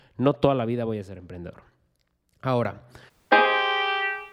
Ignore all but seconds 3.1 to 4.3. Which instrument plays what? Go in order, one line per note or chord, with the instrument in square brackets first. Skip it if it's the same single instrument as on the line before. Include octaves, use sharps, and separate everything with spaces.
[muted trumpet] G4 [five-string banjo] G#4 C5 D#5